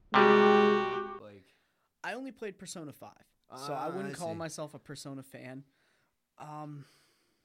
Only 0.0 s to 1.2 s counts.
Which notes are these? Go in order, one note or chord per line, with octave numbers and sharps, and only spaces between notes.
C3 G3 G#3 F#4 G4